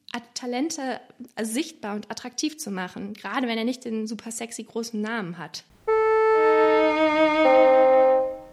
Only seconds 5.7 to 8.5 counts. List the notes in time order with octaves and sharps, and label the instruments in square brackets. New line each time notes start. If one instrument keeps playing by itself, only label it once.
[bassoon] A4
[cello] D#4
[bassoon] C4